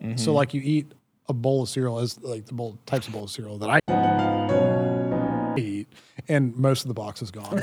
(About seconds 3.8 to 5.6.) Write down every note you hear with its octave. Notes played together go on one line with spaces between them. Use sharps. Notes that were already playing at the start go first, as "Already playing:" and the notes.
G#2 F3 B3 D#4 F#5
F#5
F5
B2 F#3 C#4 C#5
A#2 F3 B3 D#4